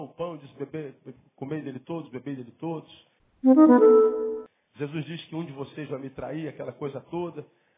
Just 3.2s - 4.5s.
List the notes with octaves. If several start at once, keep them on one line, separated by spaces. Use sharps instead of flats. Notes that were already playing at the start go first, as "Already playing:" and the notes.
C4
D#4
B3
A4